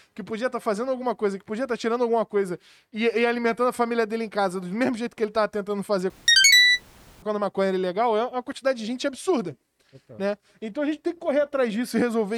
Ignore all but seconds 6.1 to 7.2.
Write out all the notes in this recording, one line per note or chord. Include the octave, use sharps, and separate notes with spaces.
A#6
G6
C#7
B6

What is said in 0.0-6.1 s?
que podia estar fazendo alguma coisa, que podia estar tirando alguma coisa e, e alimentando a família dele em casa, do mesmo jeito que ele tá tentando fazer